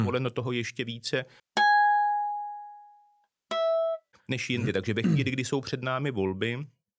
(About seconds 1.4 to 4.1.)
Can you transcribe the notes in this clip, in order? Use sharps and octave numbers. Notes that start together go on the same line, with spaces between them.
G#5
E5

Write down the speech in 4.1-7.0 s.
než jindy. Takže ve chvíli, kdy jsou před námi volby,